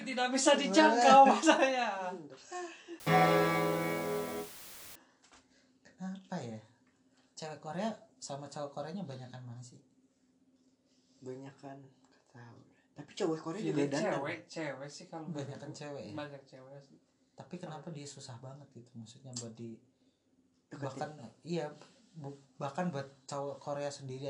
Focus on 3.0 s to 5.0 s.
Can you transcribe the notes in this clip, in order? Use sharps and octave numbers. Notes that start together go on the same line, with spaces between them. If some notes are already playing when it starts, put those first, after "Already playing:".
E2 G#2 E3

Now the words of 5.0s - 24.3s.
kenapa ya? Cewek Korea sama cowok Koreanya banyakan mana sih? Banyak kan nggak tahu. Tapi cowok Korea juga dandan cewek cewek sih kalau Banyakan cewek ya? banyak cewek sih. Tapi kenapa dia susah banget gitu? Maksudnya buat di bahkan iya bahkan buat cowok Korea sendiri